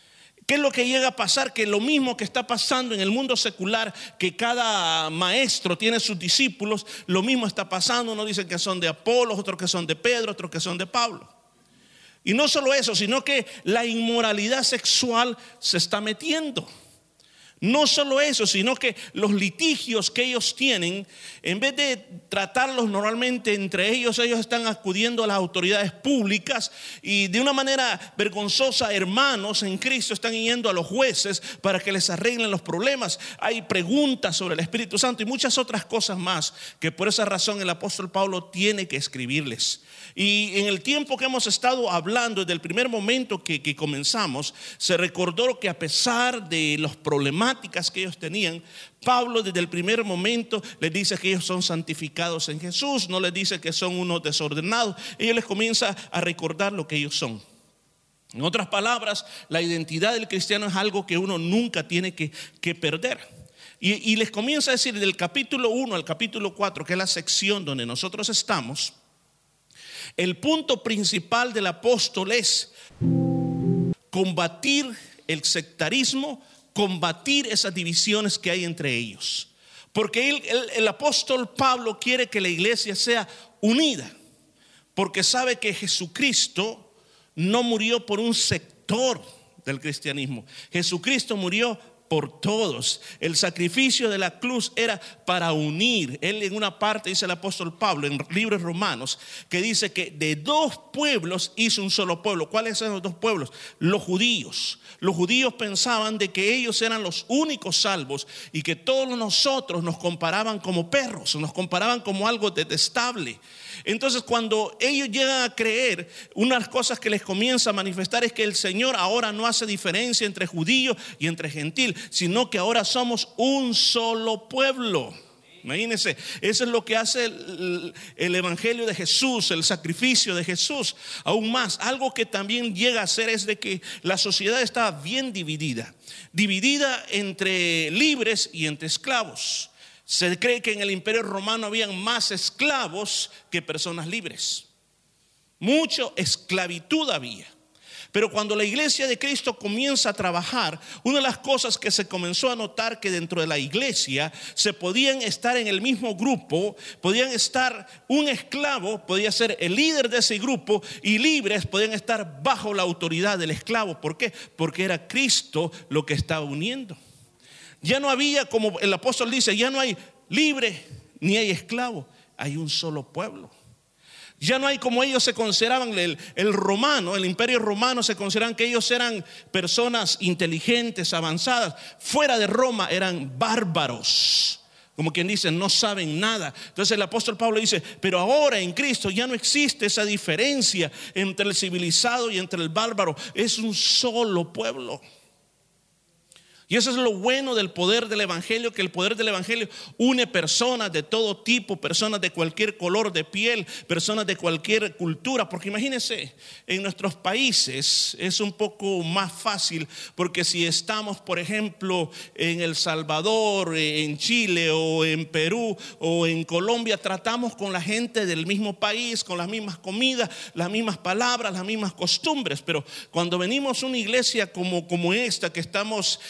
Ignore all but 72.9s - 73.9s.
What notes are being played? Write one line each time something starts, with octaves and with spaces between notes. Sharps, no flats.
B2 E3 A3 C4
C3 F3 G4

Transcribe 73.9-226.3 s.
combatir el sectarismo combatir esas divisiones que hay entre ellos. Porque el, apóstol Pablo quiere que la iglesia sea unida, porque sabe que Jesucristo no murió por un sector del cristianismo. Jesucristo murió por todos. El sacrificio de la cruz era para unir. Él en una parte dice el apóstol Pablo en libros romanos que dice que de dos pueblos hizo un solo pueblo. ¿Cuáles son los dos pueblos? Los judíos. Los judíos pensaban de que ellos eran los únicos salvos y que todos nosotros nos comparaban como perros, nos comparaban como algo detestable. Entonces cuando ellos llegan a creer, unas cosas que les comienza a manifestar es que el Señor ahora no hace diferencia entre judío y entre gentil, sino que ahora somos un solo pueblo. Imagínense, eso es lo que hace el, Evangelio de Jesús, el sacrificio de Jesús. Aún más, algo que también llega a ser es de que la sociedad está bien dividida. Dividida entre libres y entre esclavos. Se cree que en el imperio romano habían más esclavos que personas libres. Mucho esclavitud había. Pero cuando la iglesia de Cristo comienza a trabajar, una de las cosas que se comenzó a notar que dentro de la iglesia se podían estar en el mismo grupo, podían estar un esclavo, podía ser el líder de ese grupo y libres podían estar bajo la autoridad del esclavo. ¿Por qué? Porque era Cristo lo que estaba uniendo. Ya no había, como el apóstol dice, ya no hay libre ni hay esclavo, hay un solo pueblo. Ya no hay como ellos se consideraban, el, el, romano, el imperio romano se consideraban que ellos eran personas inteligentes, avanzadas. Fuera de Roma eran bárbaros. Como quien dice, no saben nada. Entonces el apóstol Pablo dice, pero ahora en Cristo ya no existe esa diferencia entre el civilizado y entre el bárbaro. Es un solo pueblo. Y eso es lo bueno del poder del Evangelio, que el poder del Evangelio une personas de todo tipo, personas de cualquier color de piel, personas de cualquier cultura. Porque imagínense, en nuestros países es un poco más fácil, porque si estamos, por ejemplo, en El Salvador, en Chile o en Perú o en Colombia, tratamos con la gente del mismo país, con las mismas comidas, las mismas palabras, las mismas costumbres. Pero cuando venimos a una iglesia como, como esta, que estamos...